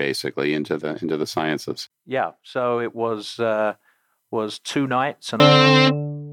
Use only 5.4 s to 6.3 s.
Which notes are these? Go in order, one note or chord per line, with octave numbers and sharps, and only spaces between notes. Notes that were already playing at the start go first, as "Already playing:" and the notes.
Already playing: D3 C4